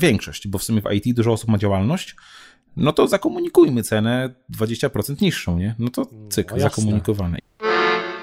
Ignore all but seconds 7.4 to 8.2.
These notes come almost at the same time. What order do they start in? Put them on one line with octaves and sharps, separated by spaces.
A3 F#3 F3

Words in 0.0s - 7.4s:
większość, bo w sumie w IT dużo osób ma działalność, no to zakomunikujmy cenę 20% niższą, nie? No to cyk, no, zakomunikowane.